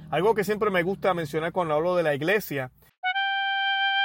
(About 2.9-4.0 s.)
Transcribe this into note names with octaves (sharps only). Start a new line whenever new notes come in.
F#5
G5